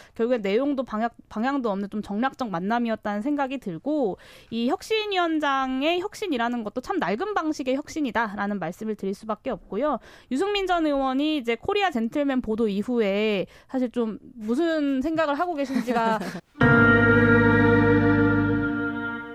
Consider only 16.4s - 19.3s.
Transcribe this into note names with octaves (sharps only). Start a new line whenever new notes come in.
G#1 C3 A#3 B3 D4 A#4